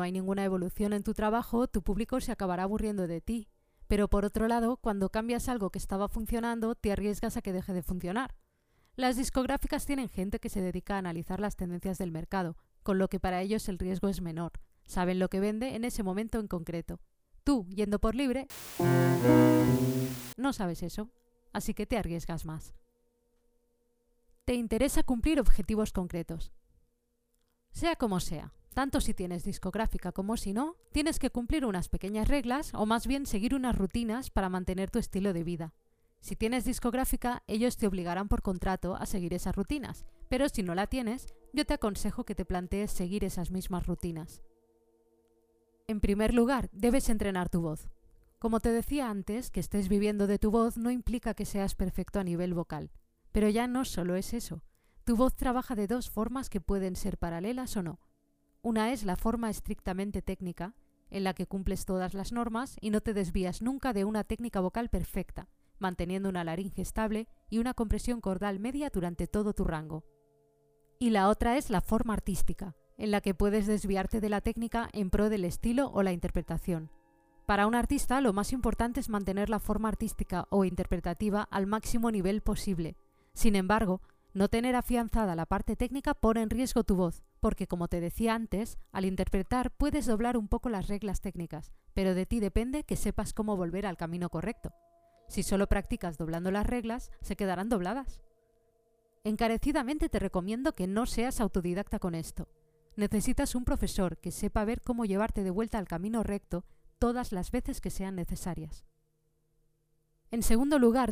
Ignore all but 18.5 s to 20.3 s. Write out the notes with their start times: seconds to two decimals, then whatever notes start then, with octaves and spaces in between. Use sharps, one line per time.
18.79 C3 F3
19.23 B2 B3 D#4
19.68 C3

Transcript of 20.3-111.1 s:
no sabes eso, así que te arriesgas más. Te interesa cumplir objetivos concretos. Sea como sea, tanto si tienes discográfica como si no, tienes que cumplir unas pequeñas reglas o más bien seguir unas rutinas para mantener tu estilo de vida. Si tienes discográfica, ellos te obligarán por contrato a seguir esas rutinas, pero si no la tienes, yo te aconsejo que te plantees seguir esas mismas rutinas. En primer lugar, debes entrenar tu voz. Como te decía antes, que estés viviendo de tu voz no implica que seas perfecto a nivel vocal. Pero ya no solo es eso. Tu voz trabaja de dos formas que pueden ser paralelas o no. Una es la forma estrictamente técnica, en la que cumples todas las normas y no te desvías nunca de una técnica vocal perfecta, manteniendo una laringe estable y una compresión cordal media durante todo tu rango. Y la otra es la forma artística, en la que puedes desviarte de la técnica en pro del estilo o la interpretación. Para un artista lo más importante es mantener la forma artística o interpretativa al máximo nivel posible. Sin embargo, no tener afianzada la parte técnica pone en riesgo tu voz, porque como te decía antes, al interpretar puedes doblar un poco las reglas técnicas, pero de ti depende que sepas cómo volver al camino correcto. Si solo practicas doblando las reglas, se quedarán dobladas. Encarecidamente te recomiendo que no seas autodidacta con esto. Necesitas un profesor que sepa ver cómo llevarte de vuelta al camino recto todas las veces que sean necesarias. En segundo lugar,